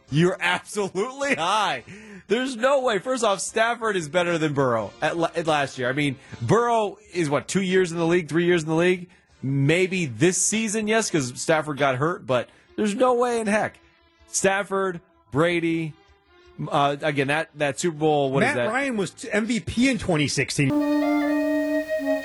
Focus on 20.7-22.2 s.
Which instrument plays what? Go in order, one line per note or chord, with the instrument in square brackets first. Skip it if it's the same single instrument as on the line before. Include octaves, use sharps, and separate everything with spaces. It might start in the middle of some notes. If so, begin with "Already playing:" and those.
Already playing: [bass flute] D4
[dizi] D#5
F5
D5
D#5
[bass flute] C#4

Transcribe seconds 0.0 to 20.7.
You're absolutely high. There's no way. First off, Stafford is better than Burrow at, at last year. I mean, Burrow is what two years in the league, three years in the league. Maybe this season, yes, because Stafford got hurt. But there's no way in heck. Stafford, Brady. Uh, again, that that Super Bowl. What is Matt? Ryan was MVP in 2016.